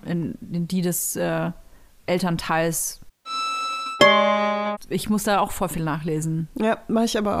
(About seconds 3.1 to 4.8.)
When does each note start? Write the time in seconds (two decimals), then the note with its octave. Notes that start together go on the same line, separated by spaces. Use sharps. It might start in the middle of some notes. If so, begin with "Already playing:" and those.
3.28 E6
4.01 G#3 G4 D5 C6